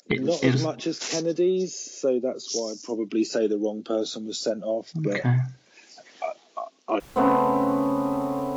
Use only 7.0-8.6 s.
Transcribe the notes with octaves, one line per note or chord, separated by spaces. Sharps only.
C#3 A3 B3 C4